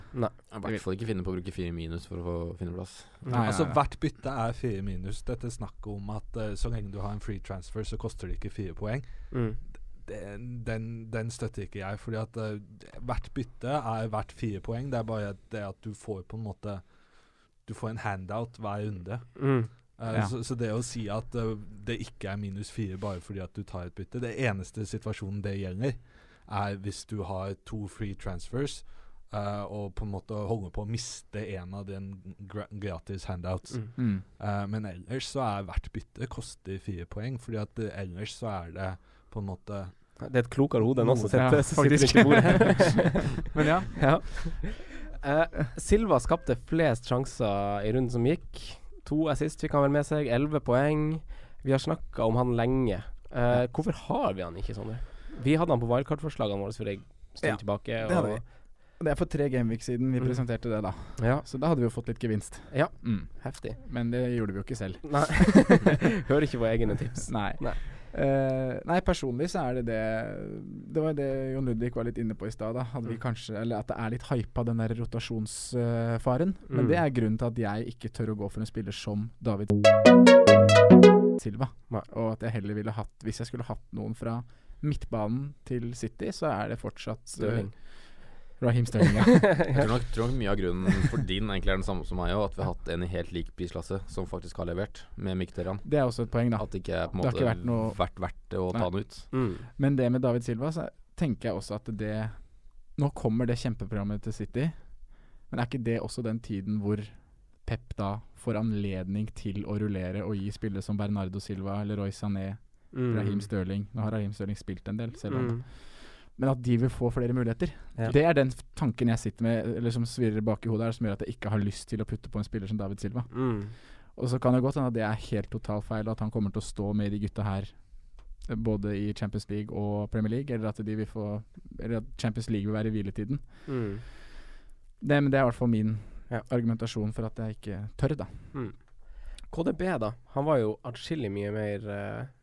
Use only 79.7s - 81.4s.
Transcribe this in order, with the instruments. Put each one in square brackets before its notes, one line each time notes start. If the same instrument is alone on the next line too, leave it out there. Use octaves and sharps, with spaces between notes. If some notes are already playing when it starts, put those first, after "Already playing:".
Already playing: [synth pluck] G#2
C#5 E5
F#3 B3 B4 D#5
A#4 C#5
G#2 C#5 E5
E5
B4 D#5
F#3 B3
G#4 B4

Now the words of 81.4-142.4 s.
Silva. Nei. Og at jeg heller ville hatt Hvis jeg skulle hatt noen fra midtbanen til City, så er det fortsatt Stirling. Raheem Sterling. Ja. Jeg tror nok, tror nok mye av grunnen for din egentlig er den samme som meg òg, at vi har hatt en i helt lik prisklasse som faktisk har levert, med Mkhitaryan. Det er også et poeng, da. At det ikke er på en måte vært noe- vært verdt det å ta Nei. den ut. Mm. Men det med David Silva, så tenker jeg også at det Nå kommer det kjempeprogrammet til City, men er ikke det også den tiden hvor Pep da får anledning til å rullere og gi spillere som Bernardo Silva eller Roy Sané, Mm. Raheem Stirling Nå har Raheem Stirling spilt en del, selv om Mm. Men at de vil få flere muligheter. Ja. Det er den tanken jeg sitter med, eller som svirrer bak i hodet her, som gjør at jeg ikke har lyst til å putte på en spiller som David Silva. Mm. Og så kan det godt hende at det er helt totalt feil, og at han kommer til å stå med de gutta her eh, både i Champions League og Premier League, eller at de vil få Eller at Champions League vil være i hviletiden. Mm. Det, men det er i hvert fall min Ja. argumentasjon for at jeg ikke tør, da. KDB, da. Han var jo atskillig mye mer eh,